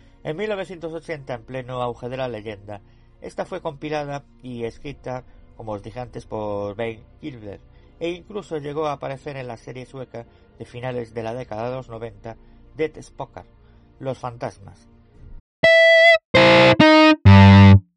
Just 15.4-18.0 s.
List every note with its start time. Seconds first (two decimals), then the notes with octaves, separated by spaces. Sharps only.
15.64 E5
16.35 E4 C5
16.80 D#4
17.26 G2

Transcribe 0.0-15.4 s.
En 1980, en pleno auge de la leyenda, esta fue compilada y escrita, como os dije antes, por Ben Gilbert, e incluso llegó a aparecer en la serie sueca de finales de la década de los 90, Dead Spokar, Los Fantasmas.